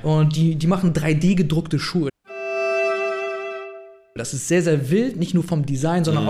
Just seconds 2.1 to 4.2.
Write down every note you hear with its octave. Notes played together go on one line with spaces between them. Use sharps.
G4 E5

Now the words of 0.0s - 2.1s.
und die, die machen 3D-gedruckte Schuhe.